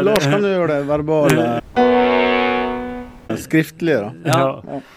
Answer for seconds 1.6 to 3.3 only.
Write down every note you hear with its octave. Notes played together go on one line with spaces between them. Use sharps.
F#2 B3